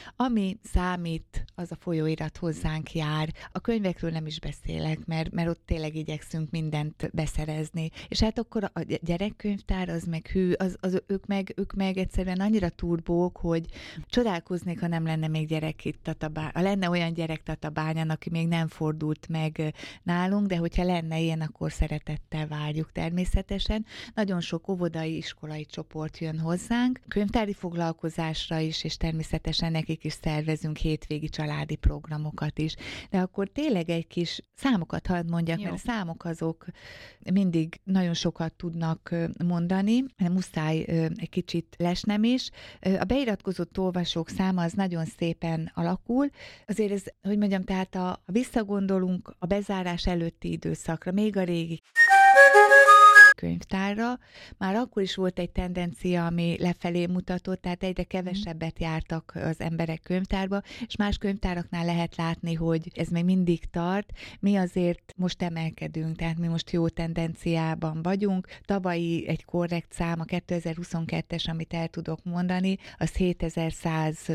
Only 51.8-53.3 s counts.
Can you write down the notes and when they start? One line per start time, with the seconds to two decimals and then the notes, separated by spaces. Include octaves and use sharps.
51.97 A#6
52.09 G5
52.35 C#5
52.54 G#4
52.70 C#5
52.87 D#6
53.14 G#6